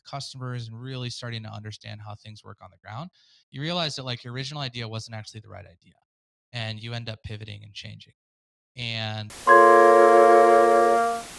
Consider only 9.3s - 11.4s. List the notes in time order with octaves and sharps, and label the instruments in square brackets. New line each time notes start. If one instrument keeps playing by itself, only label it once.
[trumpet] A#3 [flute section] F4 A4 C#5 [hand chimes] C6 G#6